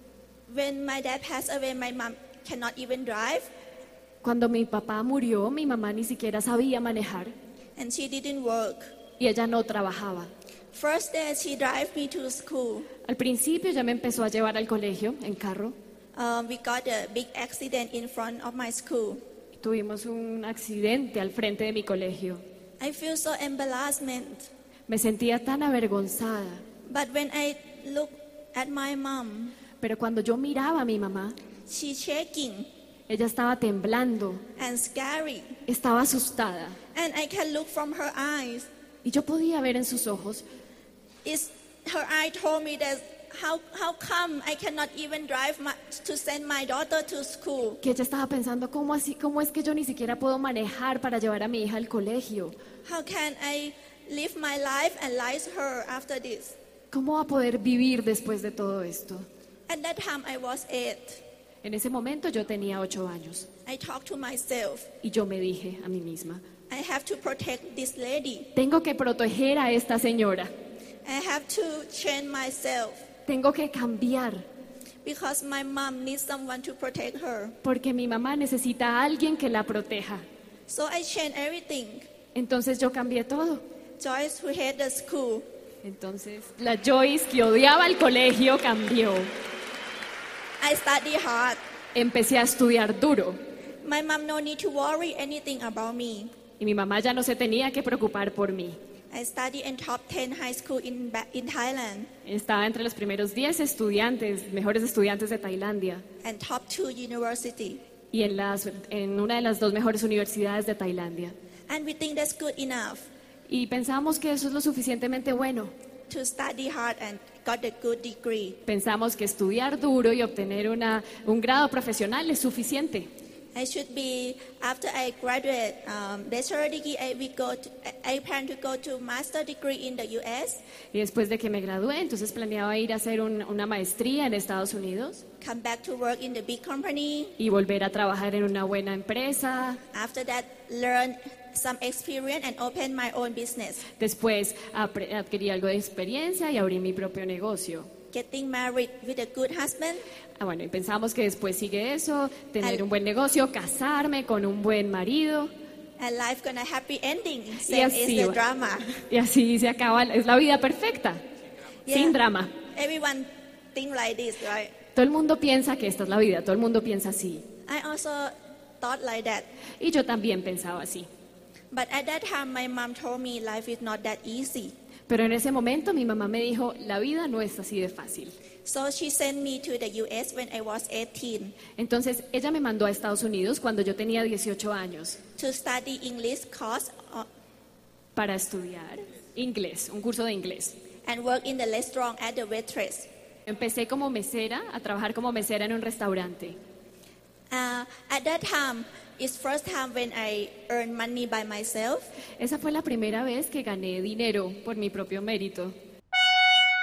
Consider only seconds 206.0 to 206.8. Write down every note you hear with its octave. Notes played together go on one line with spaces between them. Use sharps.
F#5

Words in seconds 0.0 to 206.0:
When my dad passed away, my mom cannot even drive, Cuando mi papá murió, mi mamá ni siquiera sabía manejar and she didn't work. y ella no trabajaba. First day, she drive me to school. Al principio ya me empezó a llevar al colegio en carro. Um, we got a big accident in front of my school. Tuvimos un accidente al frente de mi colegio. I feel so embarrassment. Me sentía tan avergonzada. But when I look at my mom, Pero cuando yo miraba a mi mamá, she's shaking ella estaba temblando, and scary. estaba asustada. And I can look from her eyes. Y yo podía ver en sus ojos It's, her eye told me that how, how come I cannot even drive my, to send my daughter to school? que ella estaba pensando, ¿cómo, así, ¿cómo es que yo ni siquiera puedo manejar para llevar a mi hija al colegio? How can I live my life and lies her after this? ¿Cómo va a poder vivir después de todo esto? At that time, I was eight. En ese momento yo tenía ocho años I talked to myself, y yo me dije a mí misma, I have to protect this lady. tengo que proteger a esta señora, I have to change myself tengo que cambiar, because my mom needs someone to protect her. porque mi mamá necesita a alguien que la proteja. So I changed everything. Entonces yo cambié todo. Joyce, who hated the school, Entonces la Joyce que odiaba el colegio cambió. I studied hard. Empecé a estudiar duro My mom no need to worry anything about me. y mi mamá ya no se tenía que preocupar por mí. I studied in top 10 high school in, Ba- in Thailand Estaba entre los primeros 10 estudiantes, mejores estudiantes de Tailandia and top 2 university. y en, las, en una de las dos mejores universidades de Tailandia. And we think that's good enough Y pensamos que eso es lo suficientemente bueno. To study hard and got a good degree. Pensamos que estudiar duro y obtener una, un grado profesional es suficiente. I should be after I graduate um, bachelor degree. I will go. To, I plan to go to master degree in the U.S. Y después de que me gradué, entonces planeaba ir a hacer un- una maestría en Estados Unidos Come back to work in the big company. y volver a trabajar en una buena empresa. After that, learn some experience and open my own business. Después adquirí algo de experiencia y abrí mi propio negocio. Getting married with a good husband Ah, bueno, y pensamos que después sigue eso, tener Al- un buen negocio, casarme con un buen marido. and life gonna happy ending. Same as así, the va- drama. y así se acaba, es la vida perfecta, Yeah. sin drama. Everyone think like this, right? Todo el mundo piensa que esta es la vida, todo el mundo piensa así. I also thought like that. Y yo también pensaba así. But at that time, my mom told me life is not that easy. Pero en ese momento mi mamá me dijo, la vida no es así de fácil. So she sent me to the U.S. when I was 18 Entonces ella me mandó a Estados Unidos cuando yo tenía 18 años to study English course uh, para estudiar inglés, un curso de inglés. and work in the restaurant as a waitress. Empecé como mesera, a trabajar como mesera en un restaurante. Uh, at that time, it's first time when I earn money by myself Esa fue la primera vez que gané dinero por mi propio mérito,